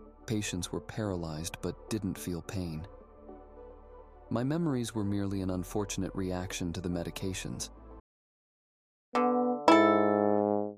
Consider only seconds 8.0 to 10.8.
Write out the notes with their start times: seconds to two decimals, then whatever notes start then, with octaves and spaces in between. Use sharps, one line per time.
9.15 D3 B3
9.68 G#2 E4 A4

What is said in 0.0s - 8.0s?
patients were paralyzed but didn't feel pain. My memories were merely an unfortunate reaction to the medications,